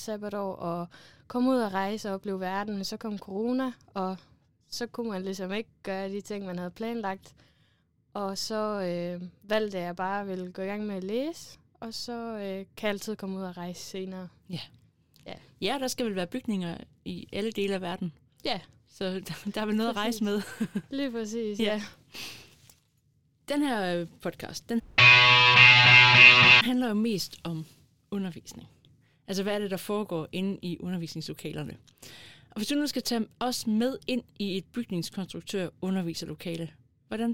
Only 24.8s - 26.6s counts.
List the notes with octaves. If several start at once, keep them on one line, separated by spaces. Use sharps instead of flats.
B2
B2
B2
B2
B2